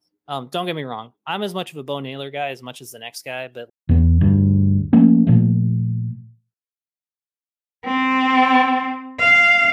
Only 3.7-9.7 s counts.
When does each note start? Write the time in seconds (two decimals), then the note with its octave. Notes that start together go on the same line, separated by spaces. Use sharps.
3.89 E2 B3
4.21 D2 G2
4.93 F3 A3 A#3 C#4
5.27 A#2 F3 A3
7.86 C4
9.20 F5